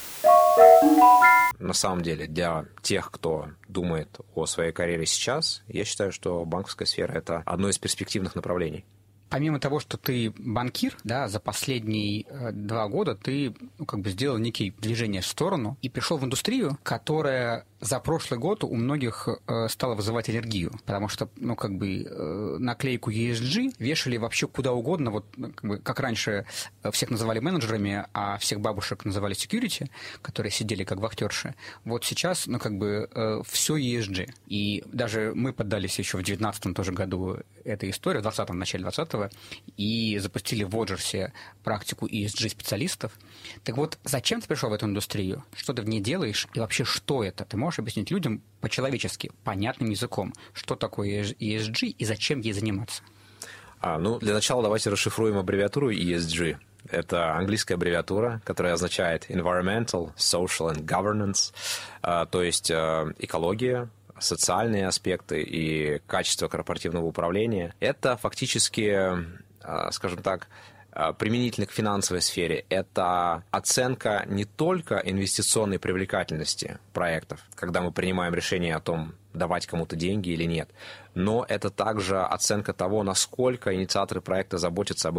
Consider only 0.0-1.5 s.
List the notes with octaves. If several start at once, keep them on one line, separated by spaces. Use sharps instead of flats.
D#5 F5 C#6
A#4 E5 F#5 E6
D4 D#4
F#5 B5
B5 F6 A6 C7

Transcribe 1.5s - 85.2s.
на самом деле для тех, кто думает о своей карьере сейчас, я считаю, что банковская сфера– это одно из перспективных направлений помимо того, что ты банкир, да, за последние э, два года ты ну, как бы сделал некие движения в сторону и пришел в индустрию, которая за прошлый год у многих э, стало вызывать аллергию, потому что, ну, как бы, э, наклейку ESG вешали вообще куда угодно, вот, ну, как, бы, как раньше всех называли менеджерами, а всех бабушек называли security, которые сидели как вахтерши. Вот сейчас, ну, как бы, э, все ESG. И даже мы поддались еще в 2019 тоже году этой истории, в 20-м, начале 20-го, и запустили в Оджерсе практику ESG-специалистов. Так вот, зачем ты пришел в эту индустрию? Что ты в ней делаешь? И вообще, что это? Ты можешь можешь объяснить людям по-человечески, понятным языком, что такое ESG и зачем ей заниматься? А, ну, для начала давайте расшифруем аббревиатуру ESG. Это английская аббревиатура, которая означает Environmental, Social and Governance, а, то есть а, экология, социальные аспекты и качество корпоративного управления. Это фактически, а, скажем так, Э, применительно к финансовой сфере, это оценка не только инвестиционной привлекательности проектов, когда мы принимаем решение о том, давать кому-то деньги или нет, но это также оценка того, насколько инициаторы проекта заботятся об